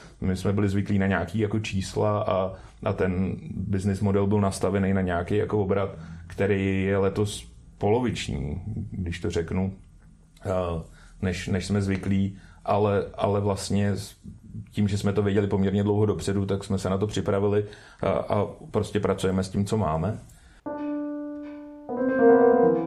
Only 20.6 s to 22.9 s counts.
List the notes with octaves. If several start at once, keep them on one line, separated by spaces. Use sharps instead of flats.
D4
B3
C4
C4
A#3
B3
B3
A#3
E3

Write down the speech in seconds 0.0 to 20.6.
my jsme byli zvyklí na nějaký jako čísla a, a ten business model byl nastavený na nějaký jako obrat, který je letos poloviční, když to řeknu, eh, než, než jsme zvyklí, ale, ale vlastně tím, že jsme to věděli poměrně dlouho dopředu, tak jsme se na to připravili a, a prostě pracujeme s tím, co máme.